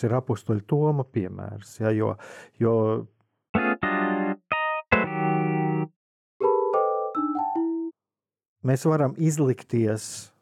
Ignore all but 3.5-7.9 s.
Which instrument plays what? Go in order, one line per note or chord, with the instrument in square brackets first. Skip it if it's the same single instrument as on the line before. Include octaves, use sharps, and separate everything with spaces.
[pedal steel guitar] A3 B3 C#4 F4 G#4
F#3 G3 D4 F4 D#5
D#5 A#5
F#3 G#3 A3 B4 C5
D#3 F#3 G4
[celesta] G4 G#4 A#4 B4 A5 B5
A4 B4 C5 D#5 G5 D6
D4 D#4 E6
F#5 G5 A5
E4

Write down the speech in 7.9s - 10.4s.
mēs varam izlikties,